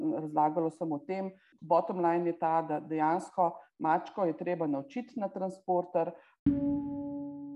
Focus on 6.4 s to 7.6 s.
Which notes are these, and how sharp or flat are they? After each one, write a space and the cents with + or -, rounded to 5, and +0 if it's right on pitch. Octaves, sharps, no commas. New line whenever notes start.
C#4 +45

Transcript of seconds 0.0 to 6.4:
razlagalo samo o tem. Bottom line je ta, da dejansko mačko je treba naučiti na transporter